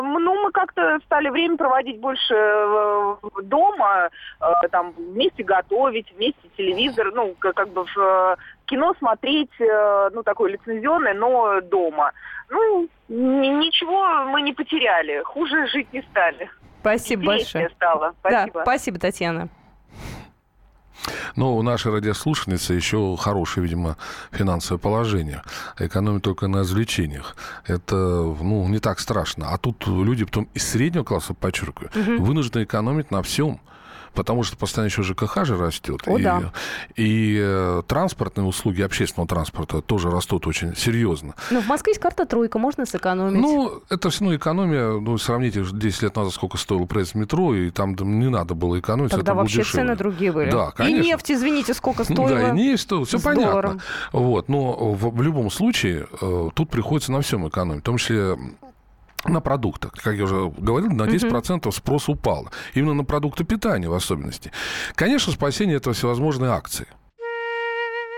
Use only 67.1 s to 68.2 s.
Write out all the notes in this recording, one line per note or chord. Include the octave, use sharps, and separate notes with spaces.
A#4